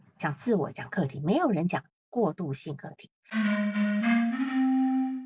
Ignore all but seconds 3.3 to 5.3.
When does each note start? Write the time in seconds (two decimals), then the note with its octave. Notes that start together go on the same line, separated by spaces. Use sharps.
3.32 A3
3.44 G#3
3.74 G#3
4.02 A#3
4.32 C4
4.39 C#4
4.47 C4